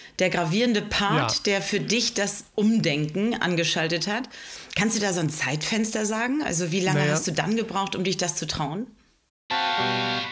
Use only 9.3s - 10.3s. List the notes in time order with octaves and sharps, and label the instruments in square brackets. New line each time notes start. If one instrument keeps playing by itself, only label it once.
[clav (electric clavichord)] C4 [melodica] F#4 F5 G5 [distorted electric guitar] B4 C#5 [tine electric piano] A5
[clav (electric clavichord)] B2 G3